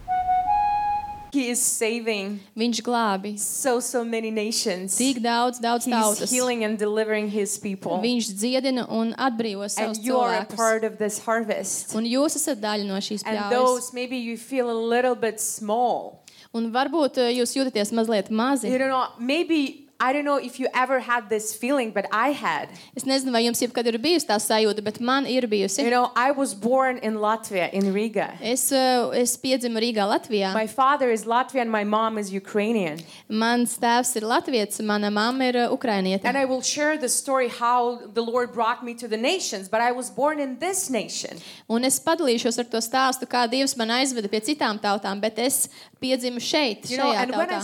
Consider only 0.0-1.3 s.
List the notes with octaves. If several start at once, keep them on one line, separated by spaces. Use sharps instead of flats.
F#5
F#5
G#5